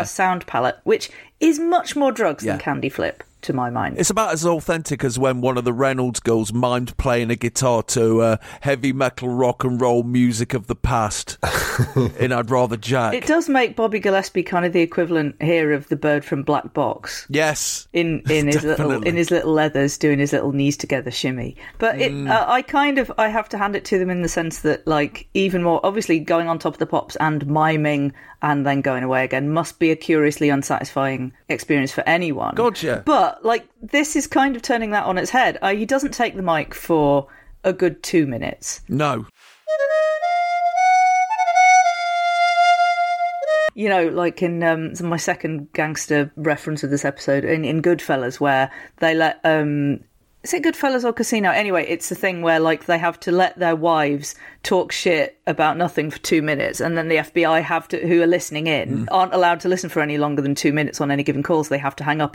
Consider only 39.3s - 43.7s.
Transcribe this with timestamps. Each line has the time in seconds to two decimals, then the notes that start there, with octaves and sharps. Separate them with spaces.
39.68 D#5
39.78 C#5
39.88 D#5
40.21 F5
40.64 F5
40.75 F#5
41.29 A5
41.37 F#5
41.46 F5
41.54 F#5
41.84 F5
43.42 C#5
43.46 D#5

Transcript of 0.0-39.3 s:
as sound palette, which is much more drugs Yeah. than Candy Flip, to my mind. It's about as authentic as when one of the Reynolds girls mimed playing a guitar to uh, heavy metal rock and roll music of the past in I'd Rather Jack. It does make Bobby Gillespie kind of the equivalent here of the bird from Black Box. yes. in in his little in his little leathers doing his little knees together shimmy but it Mm. uh, i kind of i have to hand it to them in the sense that like even more obviously going on top of the pops and miming and then going away again must be a curiously unsatisfying experience for anyone Gotcha. but like this is kind of turning that on its head uh, he doesn't take the mic for a good two minutes No.